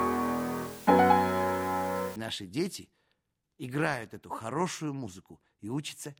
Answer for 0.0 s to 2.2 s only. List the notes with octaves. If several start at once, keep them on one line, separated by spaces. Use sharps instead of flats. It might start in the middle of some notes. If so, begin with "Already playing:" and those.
Already playing: E1 E2 B2 C#6
F#2 F#3 B3 G#5
F#5
G#5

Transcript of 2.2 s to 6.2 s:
наши дети играют эту хорошую музыку и учатся